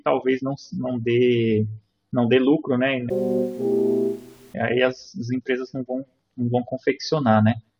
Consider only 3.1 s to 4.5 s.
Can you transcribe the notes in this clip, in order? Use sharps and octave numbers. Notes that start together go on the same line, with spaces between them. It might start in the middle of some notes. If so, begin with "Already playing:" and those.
Already playing: B2 G3 B3 F#4 C5
B2 A3 E4 G4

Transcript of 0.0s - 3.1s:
talvez não, não, dê, não dê lucro, né?